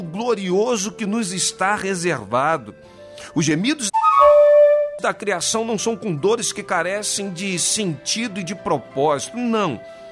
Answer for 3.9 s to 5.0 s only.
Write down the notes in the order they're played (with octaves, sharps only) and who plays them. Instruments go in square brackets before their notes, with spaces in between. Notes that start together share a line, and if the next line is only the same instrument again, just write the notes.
[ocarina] A5
D#6
C#6
D5